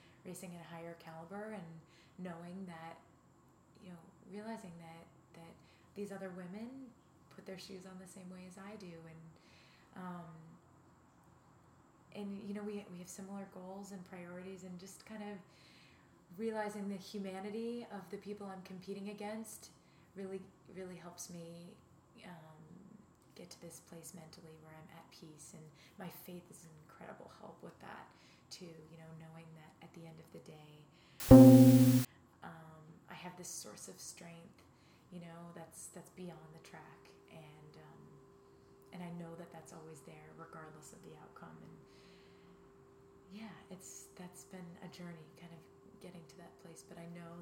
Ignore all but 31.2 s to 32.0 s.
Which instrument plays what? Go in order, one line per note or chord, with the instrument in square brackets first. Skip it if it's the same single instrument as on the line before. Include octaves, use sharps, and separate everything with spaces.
[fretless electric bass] B2 C4